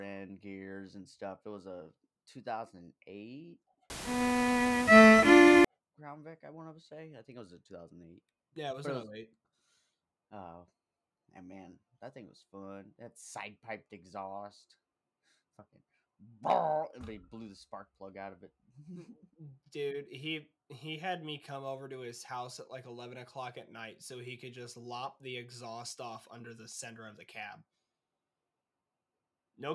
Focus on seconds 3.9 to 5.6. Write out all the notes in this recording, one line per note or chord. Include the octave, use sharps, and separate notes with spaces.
B3
A3 E5
D4 F4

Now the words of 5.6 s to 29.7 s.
Crown Vic. I want to say. I think it was a 2008. Yeah, it was but it an was- 08. Uh, and man, that thing was fun. That side piped exhaust, fucking, brrr, and they blew the spark plug out of it. Dude, he he had me come over to his house at like eleven o'clock at night so he could just lop the exhaust off under the center of the cab. No